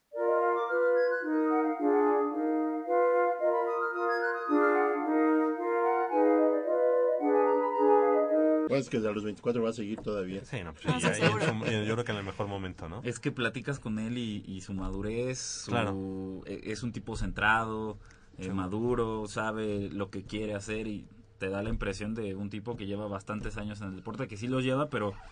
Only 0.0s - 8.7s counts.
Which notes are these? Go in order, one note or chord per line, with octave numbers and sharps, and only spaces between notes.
F4 A#4 D5
D#5
F5
D6
F4 B4 F6
F6
G#6
F#6
D#4 A#4
D#6
F#5
F5
D4 F4 G#4 F5
F#5
G#5
D#4 A#4 F5
F4 B4 F5
F4 A#4 D#5
B5
D#6
F6
F4 A#4 D#6
G#6
F#6
D#6
D4 F4 G#4 D#6
F6
F#5
F5
D#4 A#4
F4 A#4 F5
F#5
D#4 G#4 B4 G#5
F5
D#5
D5
F4 B4 D#5
D#5
D5
D#5
D4 G#4 B4 F#5
G#5
A#5
B5
D4 G#4 B4 A#5
G#5
F5
D#5
D#4 A#4 D#5